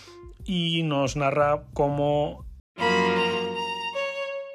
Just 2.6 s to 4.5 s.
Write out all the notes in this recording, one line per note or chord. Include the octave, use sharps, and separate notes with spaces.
F#2 F3 A#3 B5
A#5
A#5
C#5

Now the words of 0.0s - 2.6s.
y nos narra cómo